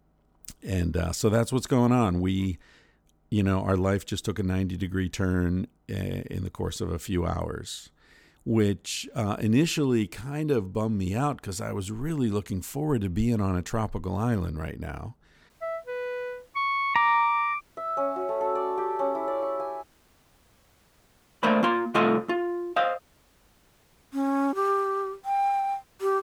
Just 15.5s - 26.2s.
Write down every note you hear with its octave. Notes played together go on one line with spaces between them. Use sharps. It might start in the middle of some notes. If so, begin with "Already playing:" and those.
E5
B4
C#6
A#5 D6
E5
C#4
F#4
A3
A4
D5
G4
C#4
E4
D5
C#6
G#5
A3 A#3 D4 C5 B5
A#3 F4 C6
C2 A3 F4 A4 D#5 C6
F4
C5 D#5 F5
C#4
G4
G5
G4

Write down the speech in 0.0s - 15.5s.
And uh, so that's what's going on. We, you know, our life just took a 90 degree turn uh, in the course of a few hours which uh, initially kind of bummed me out because I was really looking forward to being on a tropical island right now.